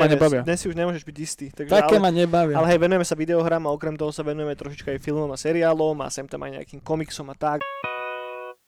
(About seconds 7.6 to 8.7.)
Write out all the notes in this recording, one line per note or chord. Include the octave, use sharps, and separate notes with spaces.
C#5
F#4 B4 D#5